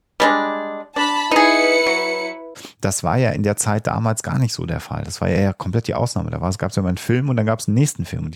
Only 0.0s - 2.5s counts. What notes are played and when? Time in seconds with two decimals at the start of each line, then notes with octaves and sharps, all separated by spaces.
0.20 G3 G#3 D4
0.96 D4 A5 B5
1.31 D#4 E4 G#4 B4 C#7
1.86 F#3